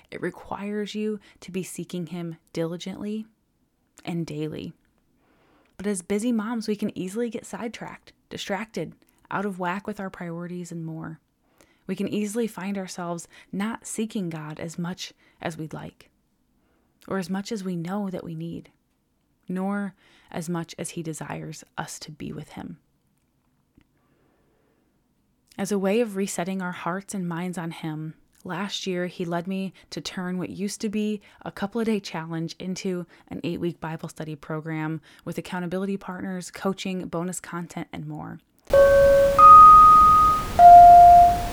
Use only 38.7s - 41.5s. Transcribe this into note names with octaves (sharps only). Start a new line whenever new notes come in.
C#5
D#6
F5